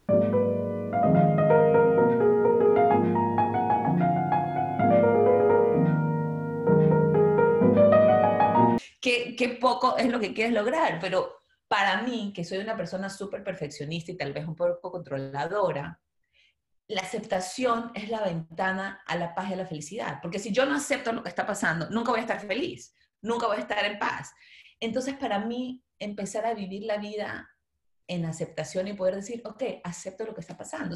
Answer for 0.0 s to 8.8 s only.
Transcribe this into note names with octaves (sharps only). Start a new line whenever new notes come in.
G#2 F#3 A#3 D5
B4
F5
F2 D#3 G#3 D#5
F5
D#5
A#4
A#4
B2 A#3 A#4
G#4
A#4
G#4
F5
G#2 F3 A#3 G#5
A#5
G#5
F#5
G#5
F2 D3 F3 G#5
F5
F#5
G#5
F#5
G#2 F3 A#3 F5
D5
A#4
G#4
B4
G#4
A#4
F2 D#3 A#3
F#2 D#3 G#3 A#4
A#4
G#4
A#4
G#2 F#3 A#3 B4
D5
D#5
F#5
G#5
G#5
A#2 F#3 A#3 A#5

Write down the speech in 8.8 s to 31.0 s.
qué, qué poco es lo que quieres lograr, pero para mí, que soy una persona súper perfeccionista y tal vez un poco controladora, la aceptación es la ventana a la paz y a la felicidad. Porque si yo no acepto lo que está pasando, nunca voy a estar feliz, nunca voy a estar en paz. Entonces, para mí, empezar a vivir la vida en aceptación y poder decir, ok, acepto lo que está pasando.